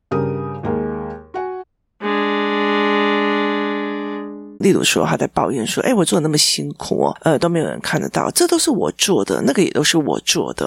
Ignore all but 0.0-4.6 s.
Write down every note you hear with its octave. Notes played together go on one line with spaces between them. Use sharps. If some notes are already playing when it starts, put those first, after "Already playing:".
G2 C#3 G4 A#4 D#6
D#2 G#3 A#3
F#4 F#5 G#5
G#3 D4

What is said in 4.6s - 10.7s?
例如说他在抱怨说，哎，我做的那么辛苦哦，呃都没有人看得到，这都是我做的，那个也都是我做的。